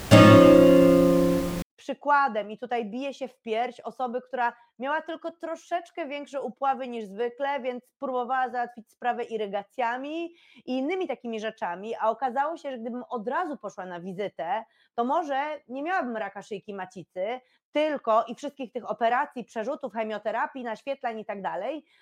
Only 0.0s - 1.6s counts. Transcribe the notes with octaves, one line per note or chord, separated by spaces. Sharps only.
F3 C#4 D#4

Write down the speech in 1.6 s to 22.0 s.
przykładem i tutaj bije się w pierś osoby, która miała tylko troszeczkę większe upławy niż zwykle, więc próbowała załatwić sprawę irygacjami i innymi takimi rzeczami, a okazało się, że gdybym od razu poszła na wizytę, to może nie miałabym raka szyjki macicy, tylko i wszystkich tych operacji, przerzutów, chemioterapii, naświetlań i tak dalej,